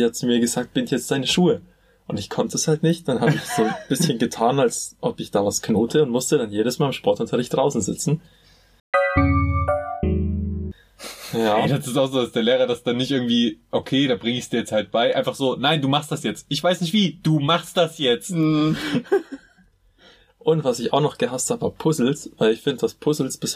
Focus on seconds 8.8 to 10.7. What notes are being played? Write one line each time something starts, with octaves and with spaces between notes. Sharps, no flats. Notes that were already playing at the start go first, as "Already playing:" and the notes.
C#5 F#5 D#6 F6 G6 B6
E2 G2 C#3 C#4 D6 C#7
D5 F5 F#5
E2 D#3 F#3 G#3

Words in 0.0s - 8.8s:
hat zu mir gesagt, bind jetzt deine Schuhe. Und ich konnte es halt nicht. Dann habe ich so ein bisschen getan, als ob ich da was knote und musste dann jedes Mal im Sportunterricht draußen sitzen.